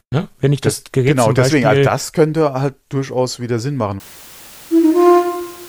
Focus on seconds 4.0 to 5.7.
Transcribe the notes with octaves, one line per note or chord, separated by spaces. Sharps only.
E4
D#4
F4